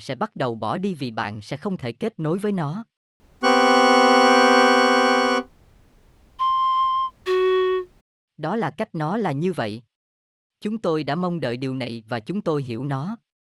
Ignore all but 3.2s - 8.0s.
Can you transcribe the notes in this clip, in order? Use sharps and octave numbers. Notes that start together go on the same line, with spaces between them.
B3 C4 G4 C#6 F#6
C6
F#4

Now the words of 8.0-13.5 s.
Đó là cách nó là như vậy. Chúng tôi đã mong đợi điều này và chúng tôi hiểu nó.